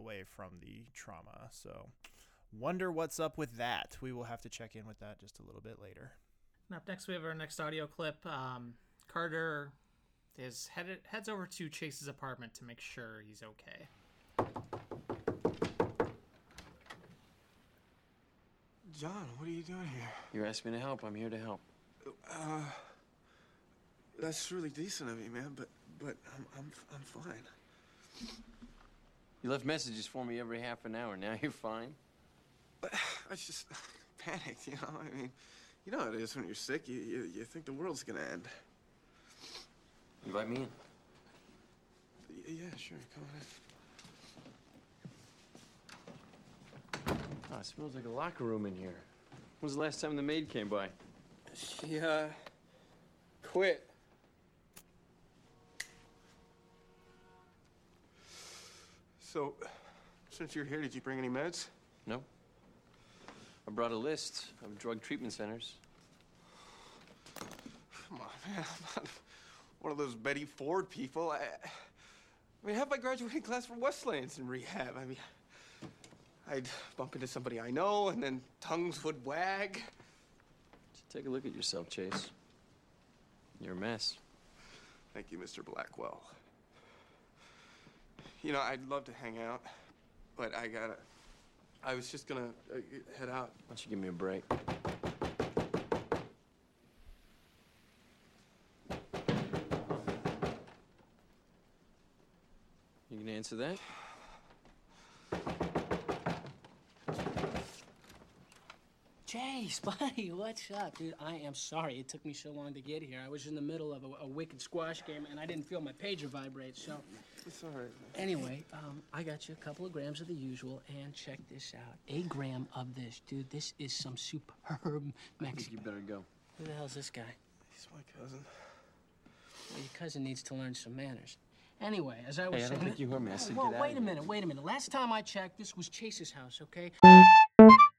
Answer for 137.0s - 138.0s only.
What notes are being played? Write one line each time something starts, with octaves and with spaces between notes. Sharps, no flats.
F#3 A5
A3
C6
D6